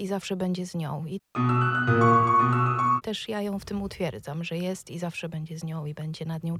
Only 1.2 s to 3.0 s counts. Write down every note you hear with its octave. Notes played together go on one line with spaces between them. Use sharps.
B2 D#6
E6
F#6
F#6
A#2 D#6
C#6
C#6
C#6
B2 D#6
E6
D#6
C#6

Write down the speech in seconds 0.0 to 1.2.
i zawsze będzie z nią. I